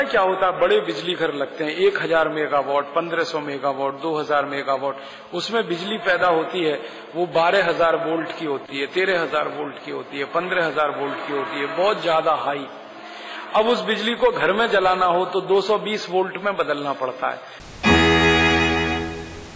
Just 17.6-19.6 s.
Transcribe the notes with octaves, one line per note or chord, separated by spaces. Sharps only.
E2 G#4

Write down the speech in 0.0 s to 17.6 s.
क्या होता है? बड़े बिजली घर लगते हैं। एक हज़ार मेगावाट, पंद्रह सौ मेगावाट, दो हज़ार मेगावाट, उसमें बिजली पैदा होती है, वो बारह हज़ार वोल्ट की होती है, तेरह हज़ार वोल्ट की होती है, पंद्रह हज़ार वोल्ट की होती है, बहुत ज़्यादा हाई। अब उस बिजली को घर में जलाना हो तो 220 वोल्ट में बदलना पड़ता है।